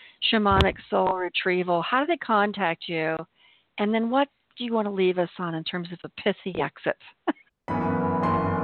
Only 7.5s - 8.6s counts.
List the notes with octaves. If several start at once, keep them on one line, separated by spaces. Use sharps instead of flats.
G1 F#2 E3 B3 B5
G1 F#2 E3 B3 C6